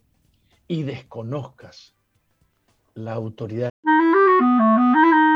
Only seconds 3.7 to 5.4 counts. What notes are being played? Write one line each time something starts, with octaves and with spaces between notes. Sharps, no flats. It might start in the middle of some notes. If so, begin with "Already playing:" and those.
D#4
E4
G4
F#4
B3
A3
B3
D#4
E4
D#4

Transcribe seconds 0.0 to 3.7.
y desconozcas la autoridad